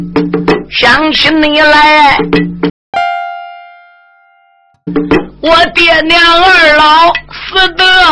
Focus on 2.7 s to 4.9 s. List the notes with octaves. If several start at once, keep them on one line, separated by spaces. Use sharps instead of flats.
F5 G5